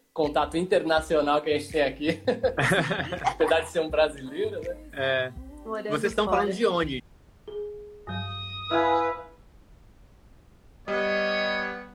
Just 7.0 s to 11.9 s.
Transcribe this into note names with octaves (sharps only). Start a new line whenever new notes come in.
G#4
G2 F#3 D#6
E4 B4 F5 G#5
G3 B3 C#5 D#5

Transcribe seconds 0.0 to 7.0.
contato internacional que a gente tem aqui. Apesar de ser um brasileiro, né? É. Vocês estão fora. falando de onde?